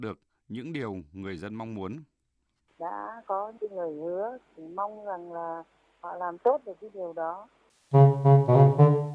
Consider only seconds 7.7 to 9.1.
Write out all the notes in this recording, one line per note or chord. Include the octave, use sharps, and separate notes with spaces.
C#3
C#3
B2
C#3
D3